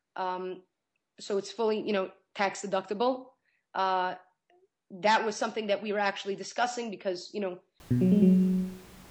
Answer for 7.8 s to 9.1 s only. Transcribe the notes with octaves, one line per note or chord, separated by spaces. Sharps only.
B2
F#3
G#3
F#3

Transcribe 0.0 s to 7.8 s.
Um, so it's fully, you know, tax deductible. Uh, that was something that we were actually discussing because, you know,